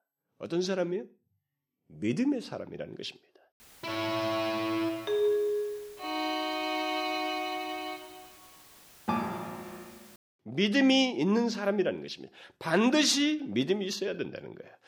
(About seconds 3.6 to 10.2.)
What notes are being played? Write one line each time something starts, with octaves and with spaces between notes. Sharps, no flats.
E4 C#5
G#4
D#4 F#4
G#1 F2 A#2 G#5 A5 D6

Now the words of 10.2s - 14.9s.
믿음이 있는 사람이라는 것입니다. 반드시 믿음이 있어야 된다는 거예요.